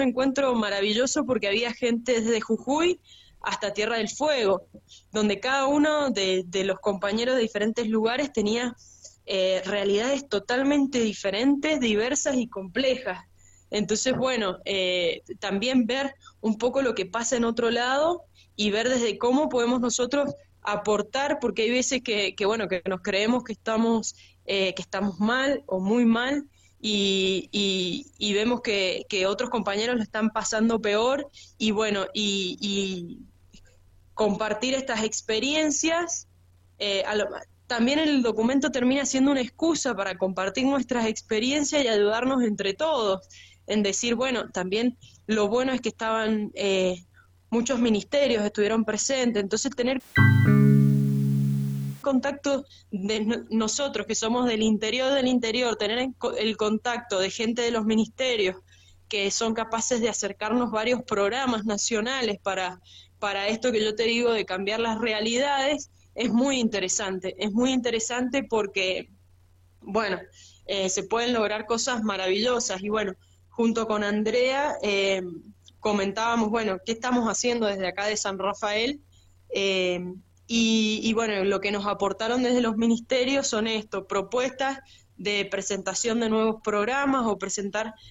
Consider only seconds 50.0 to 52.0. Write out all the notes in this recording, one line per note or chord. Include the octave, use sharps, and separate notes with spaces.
G#2 C3 G6 B6
C#3 G#3